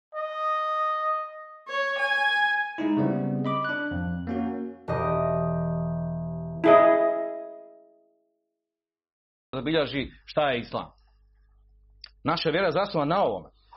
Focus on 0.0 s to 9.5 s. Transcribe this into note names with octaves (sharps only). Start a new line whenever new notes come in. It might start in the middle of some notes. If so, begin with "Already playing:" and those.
D#5
C#5
G#5
G#3 D#4 E4
C#3 G3 B3 C4
D#5 B5 D6
D4 F#6
F2
A#3 C#4 F#4
E1 G4 D#5
E4 G#4 D#5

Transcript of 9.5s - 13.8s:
zabiljaži šta je islam. Naša vjera je zasnovana na ovome.